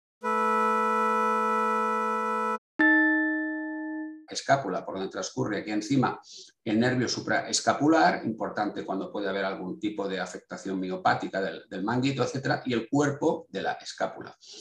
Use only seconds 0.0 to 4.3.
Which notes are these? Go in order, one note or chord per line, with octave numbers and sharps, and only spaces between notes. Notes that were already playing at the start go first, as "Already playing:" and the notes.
A3 B4
D#4 A6